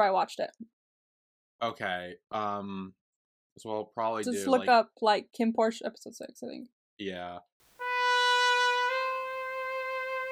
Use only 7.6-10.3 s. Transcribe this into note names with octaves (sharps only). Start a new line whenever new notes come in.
B4
C5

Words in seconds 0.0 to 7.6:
I watched it. Okay. Um. So I'll probably Just do look like up like KinnPorsche episode six, I think. yeah.